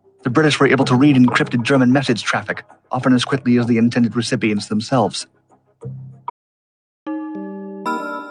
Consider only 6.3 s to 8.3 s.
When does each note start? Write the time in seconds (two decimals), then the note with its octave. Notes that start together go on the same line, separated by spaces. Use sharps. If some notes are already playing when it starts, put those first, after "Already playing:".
7.07 D#4
7.35 G3
7.86 A#3 D#4 G4 B5 E6 F6
8.00 D4